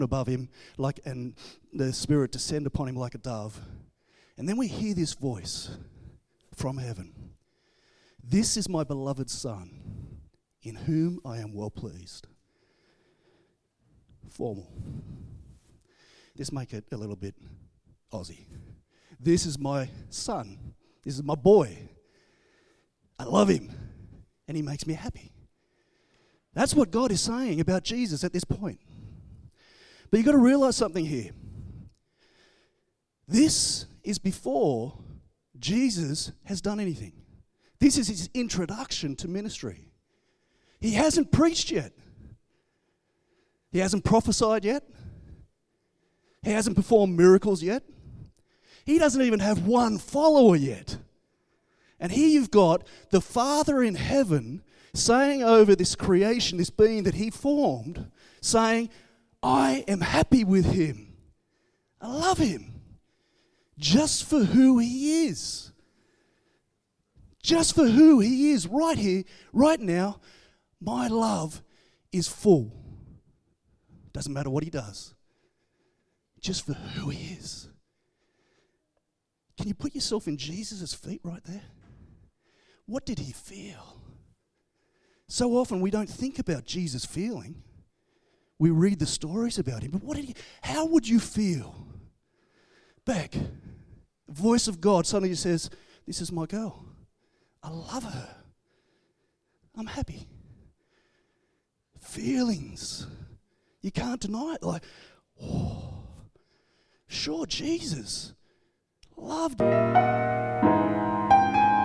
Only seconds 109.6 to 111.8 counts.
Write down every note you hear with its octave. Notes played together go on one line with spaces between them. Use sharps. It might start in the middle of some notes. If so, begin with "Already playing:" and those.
Already playing: A#2 G3 A#3 D#5
E5
F#5
G#2 E3 G#3
G5
G#5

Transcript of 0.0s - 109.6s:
above him, like and the Spirit descend upon him like a dove. And then we hear this voice from heaven. This is my beloved Son, in whom I am well pleased. Formal. Let's make it a little bit Aussie. This is my son. This is my boy. I love him. And he makes me happy. That's what God is saying about Jesus at this point. But you've got to realize something here. This is before Jesus has done anything. This is his introduction to ministry. He hasn't preached yet, he hasn't prophesied yet, he hasn't performed miracles yet, he doesn't even have one follower yet. And here you've got the Father in heaven saying over this creation, this being that he formed, saying, I am happy with him. I love him just for who he is. Just for who he is, right here, right now, my love is full. Doesn't matter what he does, just for who he is. Can you put yourself in Jesus' feet right there? What did he feel? So often we don't think about Jesus feeling. We read the stories about him, but what did he how would you feel? The voice of God suddenly says, This is my girl. I love her. I'm happy. Feelings. You can't deny it. Like, oh, sure, Jesus loved